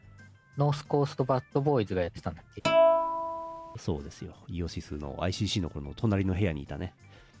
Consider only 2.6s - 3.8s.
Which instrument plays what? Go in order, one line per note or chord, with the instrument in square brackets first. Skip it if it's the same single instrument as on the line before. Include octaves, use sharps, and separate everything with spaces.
[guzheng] E4